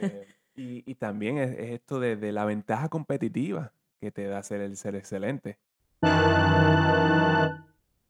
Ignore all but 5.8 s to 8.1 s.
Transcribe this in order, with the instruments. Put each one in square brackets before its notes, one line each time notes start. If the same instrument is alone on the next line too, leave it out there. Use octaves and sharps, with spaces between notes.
[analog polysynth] F#2 D#3 E3 A5 F#6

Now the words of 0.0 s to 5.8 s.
Eh, y, también es, esto de, de, la ventaja competitiva que te da ser el ser excelente.